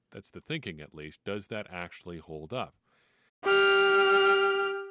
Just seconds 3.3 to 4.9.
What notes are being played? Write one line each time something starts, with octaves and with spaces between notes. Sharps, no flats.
G4 F6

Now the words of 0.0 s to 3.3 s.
that's the thinking at least. Does that actually hold up?